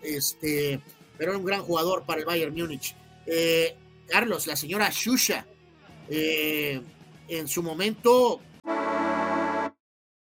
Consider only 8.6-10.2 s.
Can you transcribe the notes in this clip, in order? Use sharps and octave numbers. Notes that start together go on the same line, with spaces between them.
F#2 A3 C#4 D4 E4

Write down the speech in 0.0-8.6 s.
Este pero era un gran jugador para el Bayern Múnich. Eh, Carlos, la señora Shusha, eh, en su momento,